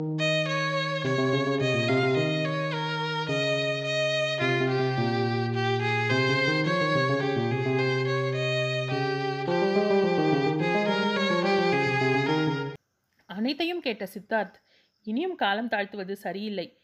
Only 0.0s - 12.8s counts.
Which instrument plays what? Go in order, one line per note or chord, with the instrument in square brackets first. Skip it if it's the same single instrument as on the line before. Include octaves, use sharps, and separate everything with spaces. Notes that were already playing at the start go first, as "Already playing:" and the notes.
Already playing: [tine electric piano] D#3
[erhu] D#5
C#5
[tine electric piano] C3 [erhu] C#5
[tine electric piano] C3
C#3
C#3
[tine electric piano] C3 [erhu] D#5
[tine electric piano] A#2
[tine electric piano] C3 [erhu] F5
[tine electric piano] C3
[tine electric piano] D#3 [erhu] D#5
[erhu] C#5
A#4
[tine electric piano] C#3 [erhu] D#5
[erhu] D#5
[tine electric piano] C3 [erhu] F4
[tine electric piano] C3
[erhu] G4
[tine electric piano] C3
A#2
[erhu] G4
G#4
[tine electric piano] C3 [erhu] C5
[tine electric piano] C#3
D#3
[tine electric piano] F3 [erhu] C#5
[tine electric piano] D#3
C3
C#3
[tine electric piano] C#3 [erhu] G4
[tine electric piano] A#2
[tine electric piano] C3 [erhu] G#4
[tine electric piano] C3
[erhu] C5
C#5
D#5
[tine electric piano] C#3 [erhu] G4
[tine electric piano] F3 [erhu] G4
[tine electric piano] G3
G#3
G3
F3
D#3
C#3
D#3
[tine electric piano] F3 [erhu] G#4
[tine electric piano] G#3
[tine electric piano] G3 [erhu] A#4
[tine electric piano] G#3
[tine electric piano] G3 [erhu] C#5
[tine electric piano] F3
[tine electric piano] G3 [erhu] G4
[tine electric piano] F3
[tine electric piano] C#3 [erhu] G#4
[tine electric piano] C3
C3
C#3
[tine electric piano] D#3 [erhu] A#4
[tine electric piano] C#3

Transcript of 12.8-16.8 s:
அனைத்தையும் கேட்ட சித்தார்த் இனியும் காலம் தாழ்த்துவது சரியில்லை